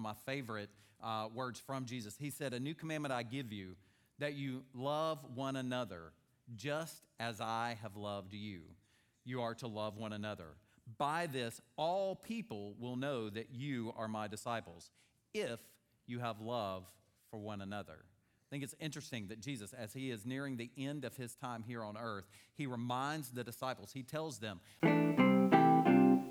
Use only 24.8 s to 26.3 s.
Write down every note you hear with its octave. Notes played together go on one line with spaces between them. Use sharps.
E3 A3 D4
C3 G3 C4
C3 E3 A3 E4 G4
C3 G3 D4 F4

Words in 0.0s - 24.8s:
my favorite uh, words from Jesus. He said, A new commandment I give you, that you love one another just as I have loved you. you are to love one another. By this, all people will know that you are my disciples, if you have love for one another. I think it's interesting that Jesus, as he is nearing the end of his time here on earth, he reminds the disciples, he tells them,